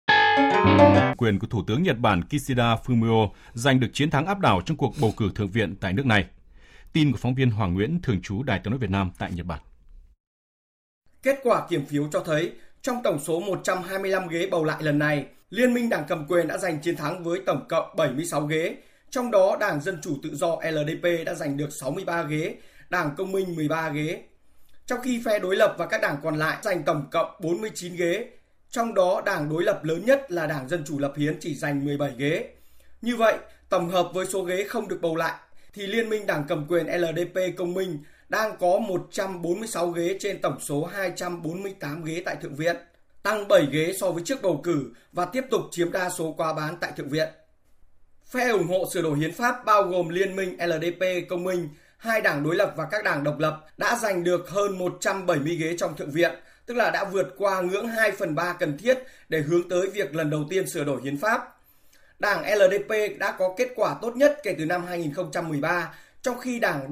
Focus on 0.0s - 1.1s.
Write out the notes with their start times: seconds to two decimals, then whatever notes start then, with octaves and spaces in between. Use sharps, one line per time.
0.09 A4 G#5 A5
0.37 C#4
0.50 F#3 G#3
0.64 G2 C#4 D#4
0.78 D4 F4
0.94 C3 G3 B3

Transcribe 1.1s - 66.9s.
quyền của Thủ tướng Nhật Bản Kishida Fumio giành được chiến thắng áp đảo trong cuộc bầu cử thượng viện tại nước này. Tin của phóng viên Hoàng Nguyễn, thường trú Đài tiếng nói Việt Nam tại Nhật Bản. Kết quả kiểm phiếu cho thấy, trong tổng số 125 ghế bầu lại lần này, Liên minh Đảng cầm quyền đã giành chiến thắng với tổng cộng 76 ghế, trong đó Đảng Dân Chủ Tự do LDP đã giành được 63 ghế, Đảng Công minh 13 ghế. Trong khi phe đối lập và các đảng còn lại giành tổng cộng 49 ghế, trong đó đảng đối lập lớn nhất là Đảng Dân Chủ Lập Hiến chỉ giành 17 ghế. Như vậy, tổng hợp với số ghế không được bầu lại thì Liên minh Đảng cầm quyền LDP Công minh đang có 146 ghế trên tổng số 248 ghế tại Thượng viện, tăng 7 ghế so với trước bầu cử và tiếp tục chiếm đa số qua bán tại Thượng viện. Phe ủng hộ sửa đổi hiến pháp bao gồm Liên minh LDP Công minh, hai đảng đối lập và các đảng độc lập đã giành được hơn 170 ghế trong Thượng viện, tức là đã vượt qua ngưỡng 2 phần 3 cần thiết để hướng tới việc lần đầu tiên sửa đổi hiến pháp. Đảng LDP đã có kết quả tốt nhất kể từ năm 2013, trong khi đảng